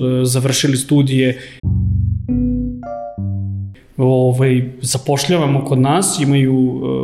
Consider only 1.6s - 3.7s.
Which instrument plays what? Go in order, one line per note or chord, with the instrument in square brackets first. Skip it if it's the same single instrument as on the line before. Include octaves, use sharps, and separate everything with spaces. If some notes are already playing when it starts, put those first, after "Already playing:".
[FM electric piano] C#2 F#2 A#2
G#1 C#3 B3
D5 F5
G2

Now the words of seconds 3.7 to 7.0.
ovaj, zapošljavamo kod nas, imaju,